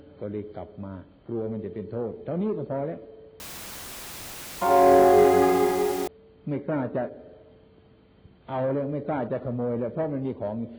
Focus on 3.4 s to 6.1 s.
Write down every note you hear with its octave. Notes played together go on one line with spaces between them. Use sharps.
F#2 F#3 C#4 F4 G4 G#4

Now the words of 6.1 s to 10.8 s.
ไม่กล้าจะเอาเลยไม่กล้าจะขโมยแล้วเพราะมันมีของ